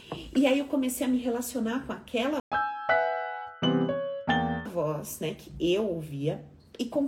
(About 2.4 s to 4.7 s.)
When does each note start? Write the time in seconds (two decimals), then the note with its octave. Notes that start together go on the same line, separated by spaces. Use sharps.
2.52 G#5 E6 G6
2.89 B4 E5 F#5 G#5 F#6 B6
3.62 C3 E3 G3 B3 C4 F#7
3.89 C#5
4.27 E2 A#3 G5 A6 G7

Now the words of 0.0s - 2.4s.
E aí eu comecei a me relacionar com aquela